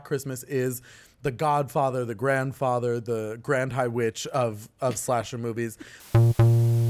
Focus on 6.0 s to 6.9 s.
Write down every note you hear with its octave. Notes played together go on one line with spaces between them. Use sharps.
A#2
A#2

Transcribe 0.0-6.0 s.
christmas is the godfather the grandfather the grand high witch of of slasher movies